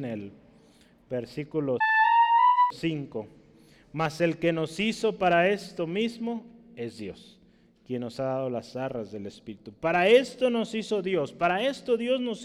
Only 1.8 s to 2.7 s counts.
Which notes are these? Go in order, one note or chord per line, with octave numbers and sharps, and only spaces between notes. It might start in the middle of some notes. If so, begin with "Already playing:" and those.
Already playing: A5
A#5
B5
B5